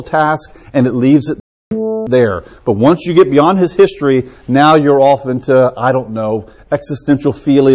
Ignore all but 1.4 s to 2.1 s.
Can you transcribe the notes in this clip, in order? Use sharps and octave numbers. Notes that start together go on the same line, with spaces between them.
A3